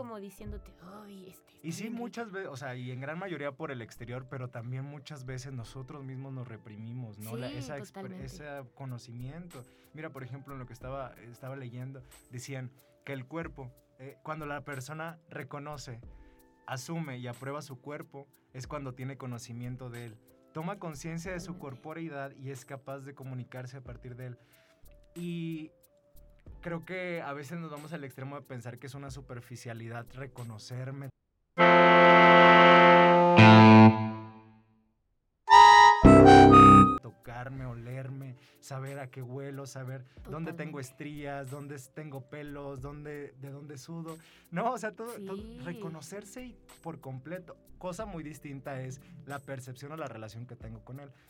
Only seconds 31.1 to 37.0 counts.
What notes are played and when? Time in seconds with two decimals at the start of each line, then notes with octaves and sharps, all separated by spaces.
31.59 F3 F#3 A3 C4
33.38 A2
35.50 G#4 A#5 B5
36.05 C2 G2 E5
36.25 F#5 G5
36.52 D#6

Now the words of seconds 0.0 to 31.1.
como diciéndote, ay, este... está Y sí, bien rico". muchas veces, o sea, y en gran mayoría por el exterior, pero también muchas veces nosotros mismos nos reprimimos, ¿no? La- Sí, esa expre- totalmente. ese conocimiento. Mira, por ejemplo, en lo que estaba, estaba leyendo, decían que el cuerpo, eh, cuando la persona reconoce, asume y aprueba su cuerpo, es cuando tiene conocimiento de él. Toma conciencia de su corporeidad y es capaz de comunicarse a partir de él. Y creo que a veces nos vamos al extremo de pensar que es una superficialidad reconocerme,